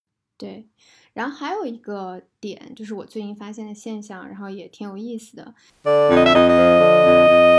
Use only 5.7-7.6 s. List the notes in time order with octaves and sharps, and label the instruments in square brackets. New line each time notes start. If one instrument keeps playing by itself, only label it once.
[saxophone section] D3 D5
F2
D#5
E5
F2 D#5
D#5
F3
D3
F2
F2